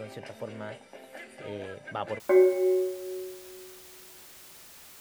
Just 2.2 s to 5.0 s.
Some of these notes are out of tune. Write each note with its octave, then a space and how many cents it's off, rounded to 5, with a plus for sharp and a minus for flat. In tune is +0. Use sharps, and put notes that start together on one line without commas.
F#4 +0 C#5 +0 G5 +30